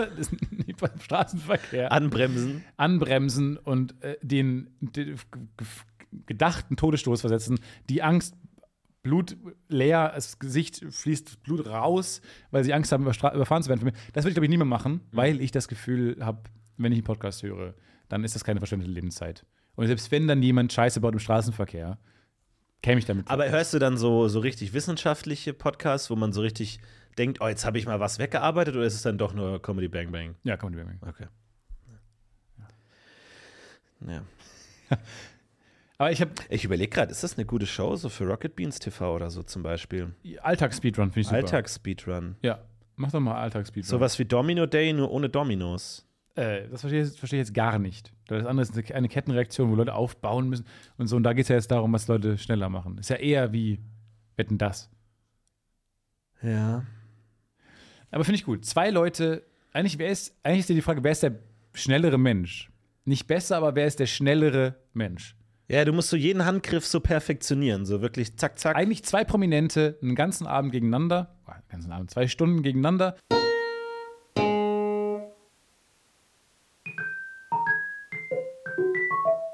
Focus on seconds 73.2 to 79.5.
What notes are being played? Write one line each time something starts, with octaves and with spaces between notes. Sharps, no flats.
A#4
G#3
D#7
G6
A#5
G#6
C7
C5
G6
F#4
B6
C#6
E5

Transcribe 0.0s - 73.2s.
im Straßenverkehr, Anbremsen. anbremsen und äh, den, den gedachten Todesstoß versetzen, die Angst, Blut leer, das Gesicht fließt Blut raus, weil sie Angst haben, überfahren zu werden. Das würde ich, glaube ich, nie mehr machen, weil ich das Gefühl habe, wenn ich einen Podcast höre, dann ist das keine verschwendete Lebenszeit. Und selbst wenn dann jemand Scheiße baut im Straßenverkehr, käme ich damit. Aber hörst du dann so, so richtig wissenschaftliche Podcasts, wo man so richtig denkt, oh, jetzt habe ich mal was weggearbeitet oder ist es dann doch nur Comedy Bang Bang? ja, kann man die Okay. Ja. Aber ich habe Ich überlege gerade, ist das eine gute Show, so für Rocket Beans TV oder so zum Beispiel? Alltagsspeedrun, finde ich super. Alltagsspeedrun. Ja, mach doch mal Alltagsspeedrun. Sowas wie Domino Day, nur ohne Dominos. Äh, das verstehe ich, verstehe ich jetzt gar nicht. Das andere ist eine- eine Kettenreaktion, wo Leute aufbauen müssen und so. Und da geht es ja jetzt darum, was Leute schneller machen. Ist ja eher wie Wetten das. Ja. Aber finde ich gut. Zwei Leute, eigentlich, wer ist, eigentlich ist ja die Frage, wer ist der schnellere Mensch? Nicht besser, aber wer ist der schnellere Mensch? Ja, du musst so jeden Handgriff so perfektionieren, so wirklich zack, zack. Eigentlich zwei Prominente einen ganzen Abend gegeneinander, oh, einen ganzen Abend, zwei Stunden gegeneinander.